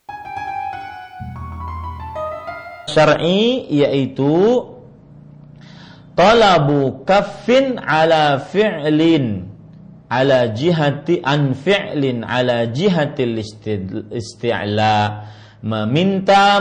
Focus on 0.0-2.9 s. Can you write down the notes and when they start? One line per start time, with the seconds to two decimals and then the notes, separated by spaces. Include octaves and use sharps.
0.09 G#5
0.25 G5
0.37 G#5
0.47 G5
0.73 F#5
1.20 E2 B2 G3 A#3
1.36 C#6
1.52 C#6
1.60 B5
1.68 C6
1.84 B5
2.00 A5
2.16 D#5
2.32 E5
2.47 F5